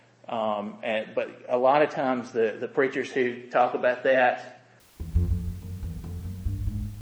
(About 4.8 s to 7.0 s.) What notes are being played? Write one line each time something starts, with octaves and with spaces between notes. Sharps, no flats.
E2
F2
F2
F#2
E2
F2
F#2
G2
G#2